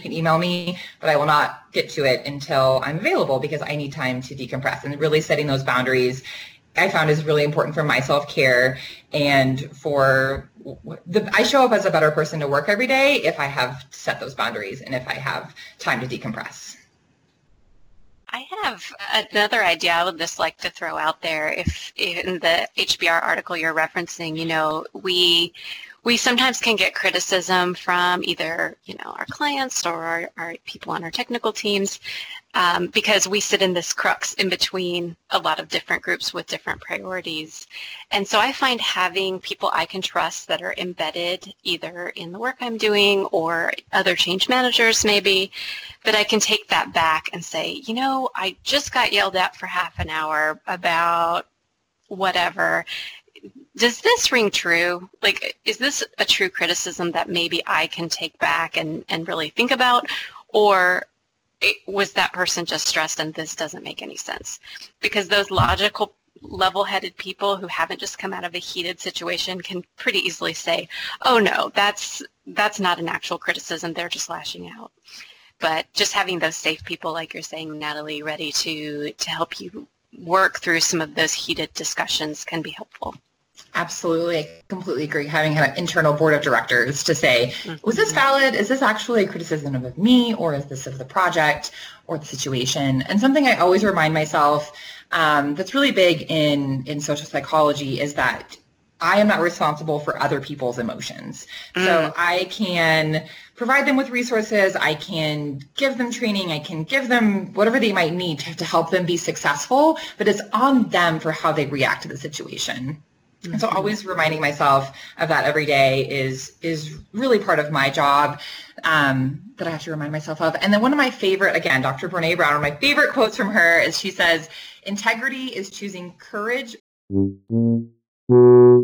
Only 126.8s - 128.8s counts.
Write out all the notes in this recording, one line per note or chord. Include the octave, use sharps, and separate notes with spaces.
G2
A#2
B2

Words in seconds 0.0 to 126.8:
you can email me, but I will not get to it until I'm available because I need time to decompress. And really setting those boundaries I found is really important for my self-care and for the, I show up as a better person to work every day if I have set those boundaries and if I have time to decompress. I have another idea I would just like to throw out there. If in the HBR article you're referencing, you know, we we sometimes can get criticism from either you know our clients or our, our people on our technical teams um, because we sit in this crux in between a lot of different groups with different priorities. And so I find having people I can trust that are embedded either in the work I'm doing or other change managers maybe, that I can take that back and say, you know, I just got yelled at for half an hour about whatever does this ring true? Like, is this a true criticism that maybe I can take back and, and really think about? Or it, was that person just stressed and this doesn't make any sense? Because those logical, level-headed people who haven't just come out of a heated situation can pretty easily say, oh no, that's, that's not an actual criticism. They're just lashing out. But just having those safe people, like you're saying, Natalie, ready to, to help you work through some of those heated discussions can be helpful. Absolutely. I completely agree. Having an internal board of directors to say, was this valid? Is this actually a criticism of me or is this of the project or the situation? And something I always remind myself um, that's really big in, in social psychology is that I am not responsible for other people's emotions. Mm. So I can provide them with resources. I can give them training. I can give them whatever they might need to, to help them be successful, but it's on them for how they react to the situation. Mm-hmm. So always reminding myself of that every day is is really part of my job um, that I have to remind myself of. And then one of my favorite, again, Dr. Brene Brown, one of my favorite quotes from her is she says, integrity is choosing courage